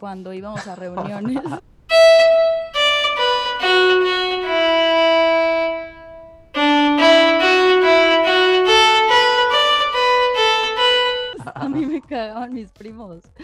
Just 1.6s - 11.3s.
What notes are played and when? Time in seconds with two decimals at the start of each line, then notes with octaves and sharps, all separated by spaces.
1.91 E5
2.75 D5
3.18 B4
3.61 F#4
4.02 F#4
4.45 E4
6.56 D4
6.98 E4
7.41 F#4
7.82 E4
8.24 F#4
8.66 A4
9.09 B4
9.52 D5
9.94 B4
10.35 A4
10.77 B4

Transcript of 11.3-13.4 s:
a mí me cagaban mis primos.